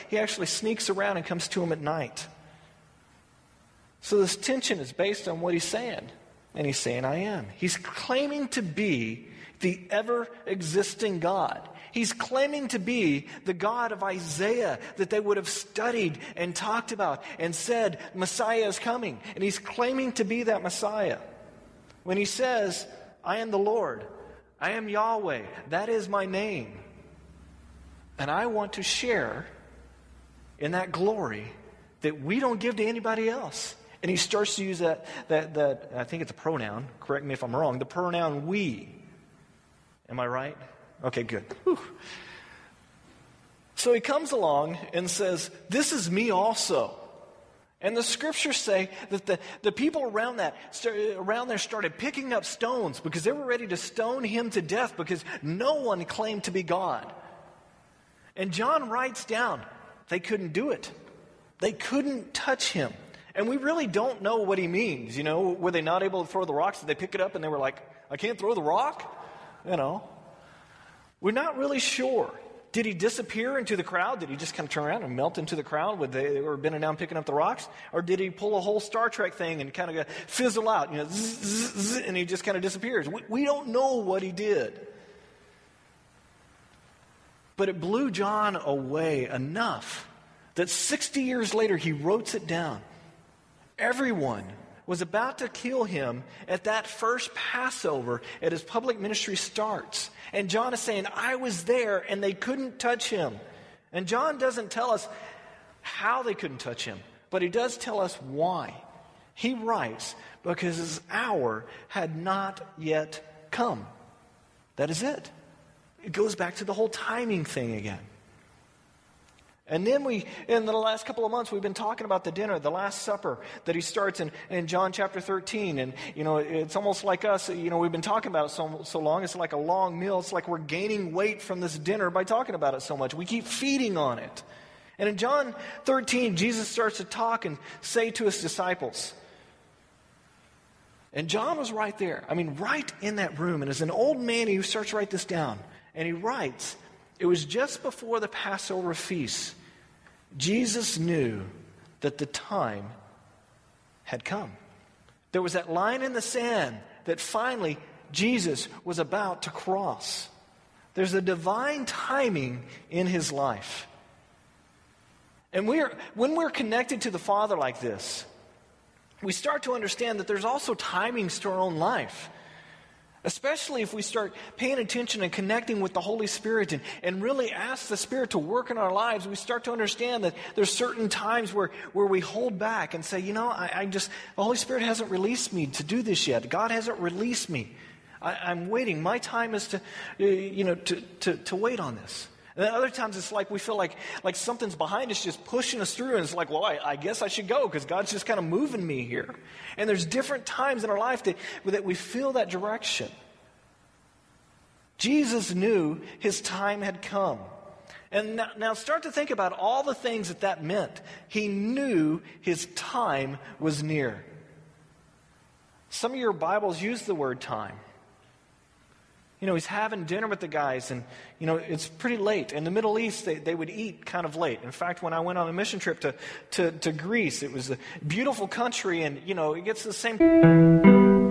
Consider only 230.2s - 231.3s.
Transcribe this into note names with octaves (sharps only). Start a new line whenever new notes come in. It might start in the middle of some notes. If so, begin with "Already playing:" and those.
Already playing: E4
E3
G3 B3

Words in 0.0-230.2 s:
He actually sneaks around and comes to him at night. So this tension is based on what he's saying. And he's saying, I am. He's claiming to be the ever existing God. He's claiming to be the God of Isaiah that they would have studied and talked about and said, Messiah is coming. And he's claiming to be that Messiah. When he says, I am the Lord, I am Yahweh, that is my name. And I want to share in that glory that we don't give to anybody else. And he starts to use that, that, that I think it's a pronoun, correct me if I'm wrong, the pronoun we. Am I right? Okay, good. Whew. So he comes along and says, This is me also. And the scriptures say that the, the people around that around there started picking up stones because they were ready to stone him to death because no one claimed to be God. And John writes down, they couldn't do it. They couldn't touch him. And we really don't know what he means. You know, were they not able to throw the rocks? Did they pick it up and they were like, I can't throw the rock? You know. We're not really sure. Did he disappear into the crowd? Did he just kind of turn around and melt into the crowd with they were bending down picking up the rocks? Or did he pull a whole Star Trek thing and kind of fizzle out, you know, zzz, zzz, and he just kind of disappears? We, we don't know what he did. But it blew John away enough that 60 years later he wrote it down. Everyone was about to kill him at that first Passover at his public ministry starts. And John is saying, I was there and they couldn't touch him. And John doesn't tell us how they couldn't touch him, but he does tell us why. He writes, because his hour had not yet come. That is it. It goes back to the whole timing thing again. And then we, in the last couple of months, we've been talking about the dinner, the Last Supper that he starts in, in John chapter 13. And, you know, it's almost like us, you know, we've been talking about it so, so long. It's like a long meal. It's like we're gaining weight from this dinner by talking about it so much. We keep feeding on it. And in John 13, Jesus starts to talk and say to his disciples, and John was right there. I mean, right in that room. And as an old man, he starts to write this down. And he writes, it was just before the Passover feast. Jesus knew that the time had come. There was that line in the sand that finally Jesus was about to cross. There's a divine timing in his life. And we're, when we're connected to the Father like this, we start to understand that there's also timings to our own life. Especially if we start paying attention and connecting with the Holy Spirit and, and really ask the Spirit to work in our lives, we start to understand that there's certain times where, where we hold back and say, you know, I, I just, the Holy Spirit hasn't released me to do this yet. God hasn't released me. I, am waiting. My time is to, you know, to, to, to wait on this. And then other times it's like we feel like, like something's behind us just pushing us through, and it's like, well, I, I guess I should go because God's just kind of moving me here. And there's different times in our life that, that we feel that direction. Jesus knew his time had come. And now, now start to think about all the things that that meant. He knew his time was near. Some of your Bibles use the word time. You know, he's having dinner with the guys, and, you know, it's pretty late. In the Middle East, they, they would eat kind of late. In fact, when I went on a mission trip to, to, to Greece, it was a beautiful country, and, you know, it gets the same